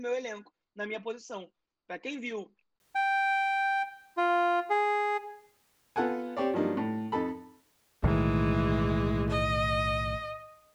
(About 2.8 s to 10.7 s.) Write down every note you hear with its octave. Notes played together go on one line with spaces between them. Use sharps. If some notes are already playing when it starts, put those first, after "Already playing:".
G5
F4
G#4
B3 F4 A4 F#5 G#5
C4 G4 C#5 D5
G2 F3 F#3 A#3 D4 D#4
A2
F2 D#4 A4 B5
B1 A2 D#3 E3 G#3
D#5